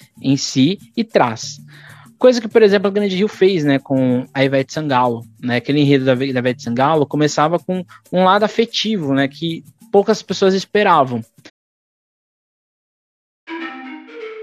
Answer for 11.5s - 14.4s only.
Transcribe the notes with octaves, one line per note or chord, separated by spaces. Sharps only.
E4
C4
D#4
A#4
A4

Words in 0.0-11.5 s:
em si e traz. Coisa que, por exemplo, a Grande Rio fez, né, com a Ivete Sangalo, né, aquele enredo da, da Ivete Sangalo começava com um lado afetivo, né, que poucas pessoas esperavam.